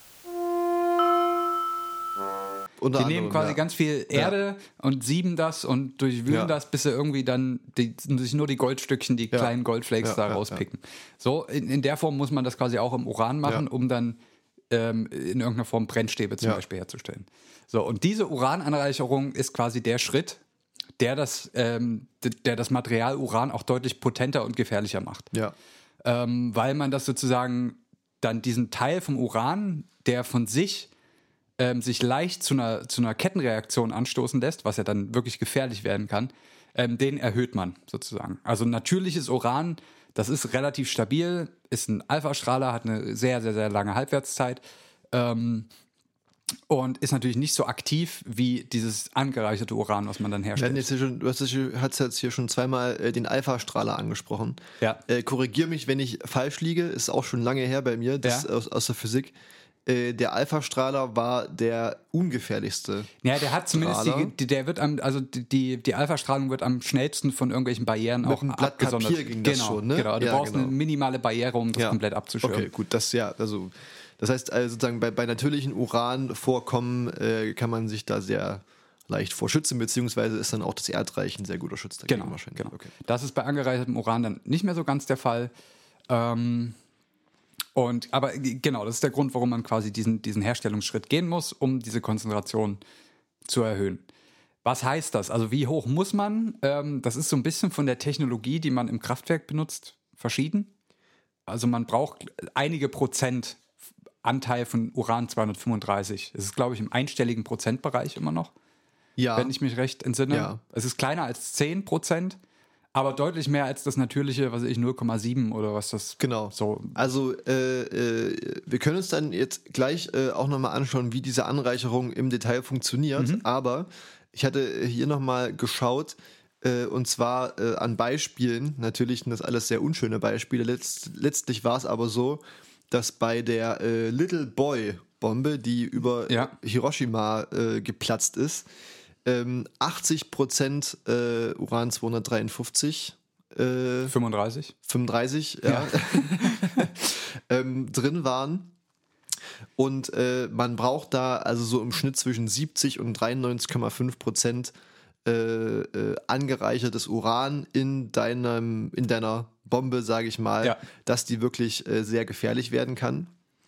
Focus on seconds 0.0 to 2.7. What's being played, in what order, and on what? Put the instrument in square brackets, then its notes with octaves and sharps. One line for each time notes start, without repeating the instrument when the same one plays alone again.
[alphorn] F4
[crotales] E6
[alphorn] G2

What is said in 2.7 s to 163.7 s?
Unter die nehmen quasi ja. ganz viel Erde und sieben das und durchwühlen Ja. das, bis sie irgendwie dann die, sich nur die Goldstückchen, die Ja. kleinen Goldflakes Ja, da ja, rauspicken. So, in, in der Form muss man das quasi auch im Uran machen, Ja. um dann ähm, in irgendeiner Form Brennstäbe zum Ja. Beispiel herzustellen. So, und diese Urananreicherung ist quasi der Schritt, der das, ähm, der das Material Uran auch deutlich potenter und gefährlicher macht Ja. Ähm, weil man das sozusagen dann diesen Teil vom Uran, der von sich ähm, sich leicht zu einer, zu einer Kettenreaktion anstoßen lässt, was ja dann wirklich gefährlich werden kann, ähm, den erhöht man sozusagen. Also natürliches Uran, das ist relativ stabil, ist ein Alpha-Strahler, hat eine sehr, sehr, sehr lange Halbwertszeit ähm, und ist natürlich nicht so aktiv wie dieses angereicherte Uran, was man dann herstellt. jetzt hier schon, du hast jetzt hier schon zweimal äh, den Alpha-Strahler angesprochen. Ja. Äh, Korrigier mich, wenn ich falsch liege, ist auch schon lange her bei mir, das Ja. aus, aus der Physik. Äh, der Alpha-Strahler war der ungefährlichste. Ja, der hat zumindest die, der wird am, also die, die, Alpha-Strahlung wird am schnellsten von irgendwelchen Barrieren auch einem Blatt abgesondert. Papier ging das genau, schon, ne? Genau, du Ja, brauchst genau. eine minimale Barriere, um das Ja. komplett abzuschirmen. Okay, gut, das ja, also das heißt also sozusagen bei, bei natürlichen Uranvorkommen äh, kann man sich da sehr leicht vor schützen, beziehungsweise ist dann auch das Erdreich ein sehr guter Schutz dagegen Genau, wahrscheinlich. genau. Okay. Das ist bei angereichertem Uran dann nicht mehr so ganz der Fall. Ähm, und aber g- genau, das ist der Grund, warum man quasi diesen, diesen Herstellungsschritt gehen muss, um diese Konzentration zu erhöhen. Was heißt das? Also wie hoch muss man? Ähm, das ist so ein bisschen von der Technologie, die man im Kraftwerk benutzt, verschieden. Also man braucht einige Prozent Anteil von Uran 235. Es ist, glaube ich, im einstelligen Prozentbereich immer noch. Ja. wenn ich mich recht entsinne. Ja. Es ist kleiner als 10 Prozent, aber deutlich mehr als das natürliche, was ich, 0,7 oder was das Genau. so. Also äh, äh, wir können uns dann jetzt gleich äh, auch nochmal anschauen, wie diese Anreicherung im Detail funktioniert. Mhm. Aber ich hatte hier nochmal geschaut, äh, und zwar äh, an Beispielen. Natürlich sind das alles sehr unschöne Beispiele. Letzt, letztlich war es aber so, dass bei der äh, Little Boy Bombe, die über Ja. Hiroshima äh, geplatzt ist, ähm, 80 Prozent äh, Uran 253 äh, 35. 35 ja. ähm, drin waren. Und äh, man braucht da also so im Schnitt zwischen 70 und 93,5 Prozent äh, äh, angereichertes Uran in deinem in deiner Bombe, sage ich mal, Ja. dass die wirklich äh, sehr gefährlich werden kann.